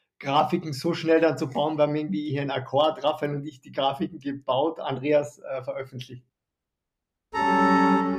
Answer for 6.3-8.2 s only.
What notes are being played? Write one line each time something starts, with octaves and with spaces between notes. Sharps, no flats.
F#3 G3 C#4 A4 A#5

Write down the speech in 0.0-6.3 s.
Grafiken so schnell dann zu bauen. Wir haben irgendwie hier einen Akkord, Raphael und ich die Grafiken gebaut, Andreas äh, veröffentlicht.